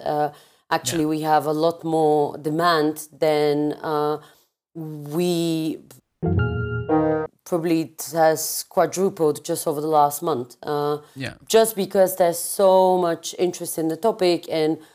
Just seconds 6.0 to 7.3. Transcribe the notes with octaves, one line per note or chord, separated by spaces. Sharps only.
F#2 E3 F#4 A4 F5
E2 A#2 G#4 F6
D#3 B4 F5 G5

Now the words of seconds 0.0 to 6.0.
Uh, actually, yeah. we have a lot more demand than uh, we